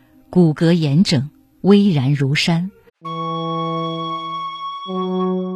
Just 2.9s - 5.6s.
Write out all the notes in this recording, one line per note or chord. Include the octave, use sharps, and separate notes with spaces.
E3 C#6
F#3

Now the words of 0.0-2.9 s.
骨骼严整，巍然如山，